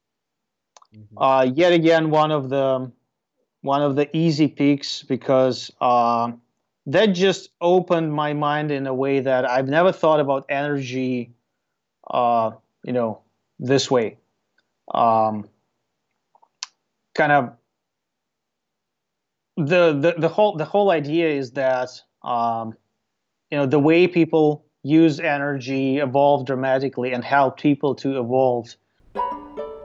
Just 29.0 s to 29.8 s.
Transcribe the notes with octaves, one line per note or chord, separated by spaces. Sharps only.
B4 C#5 A#5 B5
D4
A4 D5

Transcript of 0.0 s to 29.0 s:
Mm-hmm. uh, yet again one of the one of the easy picks because uh, that just opened my mind in a way that i've never thought about energy uh, you know this way. Um, kind of the, the the whole the whole idea is that um, you know the way people use energy evolved dramatically and helped people to evolve